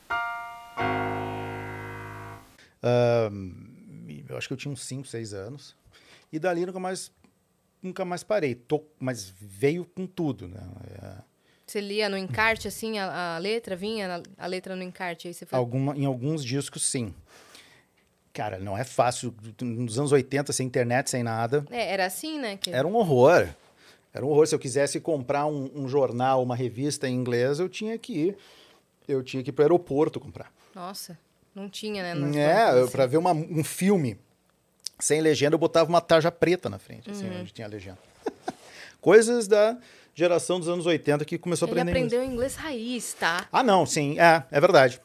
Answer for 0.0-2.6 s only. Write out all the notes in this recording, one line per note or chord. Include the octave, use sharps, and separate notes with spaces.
F5 A#5 D6 F6
G#1 F#4 A#4 F5 C#6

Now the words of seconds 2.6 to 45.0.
Ahn, eu acho que eu tinha uns 5, 6 anos. E dali nunca mais, nunca mais parei. Tô, mas veio com tudo, né? É, Você lia no encarte, assim, a, a letra vinha, na- a letra no encarte, aí você foi... alguma, em alguns discos, sim. Cara, não é fácil. Nos anos 80, sem internet, sem nada. É, era assim, né? Que... Era um horror. Era um horror. Se eu quisesse comprar um, um jornal, uma revista em inglês, eu tinha que ir. Eu tinha que ir para o aeroporto comprar. Nossa, não tinha, né? É, bancas, assim. para ver uma- um filme sem legenda, eu botava uma tarja preta na frente, assim, Uhum. onde tinha legenda. Coisas da geração dos anos 80 que começou a Ele aprender inglês. aprendeu inglês raiz, tá? Ah, não, sim, é, é verdade.